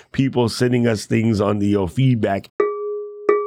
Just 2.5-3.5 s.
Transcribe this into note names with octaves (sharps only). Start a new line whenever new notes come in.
G#4
G#4